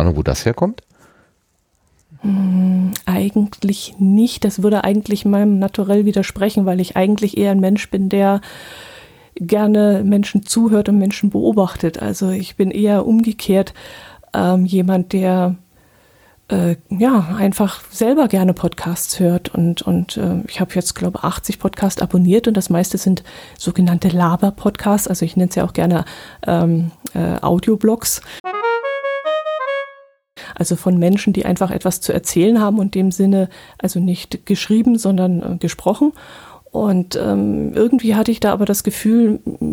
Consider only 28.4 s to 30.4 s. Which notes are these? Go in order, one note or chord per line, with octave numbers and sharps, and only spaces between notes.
F#4
G#4
A#4
C#5
C#5
D#5
D#5
C5
C#5